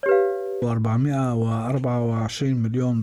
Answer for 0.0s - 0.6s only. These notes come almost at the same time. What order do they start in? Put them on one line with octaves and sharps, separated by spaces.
C#5 G4 B4 F5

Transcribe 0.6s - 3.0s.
424 مليون